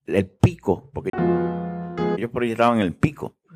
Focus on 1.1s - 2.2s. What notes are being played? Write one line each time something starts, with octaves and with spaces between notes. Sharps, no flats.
F#4
F2 F3 G#3 B3 F4
F3 G#3 B3 G#4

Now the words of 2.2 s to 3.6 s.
ellos proyectaban el pico,